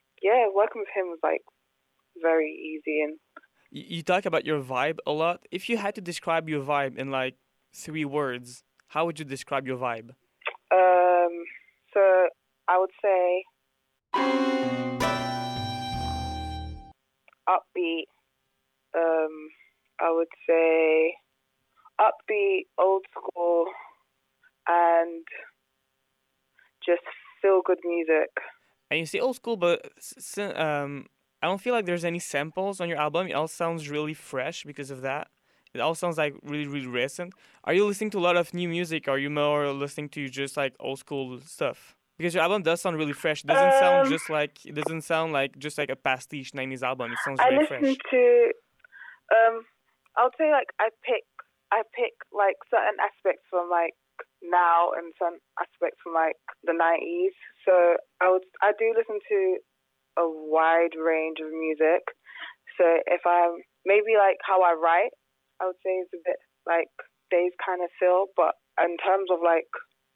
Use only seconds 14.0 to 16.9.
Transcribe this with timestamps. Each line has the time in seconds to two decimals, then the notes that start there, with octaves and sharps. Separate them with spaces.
14.14 C4 C#4 F#4 G4 B5
14.63 B2
15.00 F4 B4 D5 E5 G5
15.56 G#2
15.92 D#1 D#4